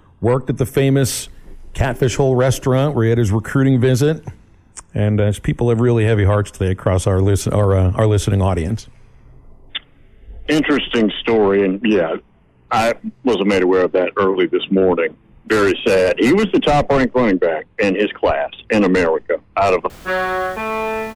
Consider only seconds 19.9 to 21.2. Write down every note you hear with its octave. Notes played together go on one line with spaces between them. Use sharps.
F#3
A3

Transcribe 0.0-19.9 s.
worked at the famous Catfish Hole restaurant where he had his recruiting visit, and uh, people have really heavy hearts today across our listen our uh, our listening audience. Interesting story, and yeah, I wasn't made aware of that early this morning. Very sad. He was the top ranked running back in his class in America out of the